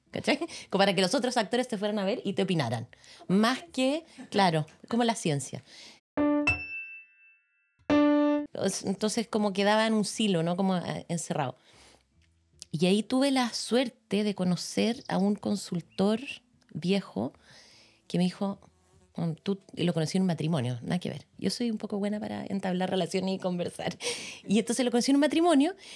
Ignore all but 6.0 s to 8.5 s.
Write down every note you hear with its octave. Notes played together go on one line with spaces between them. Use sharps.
D4
E7
D4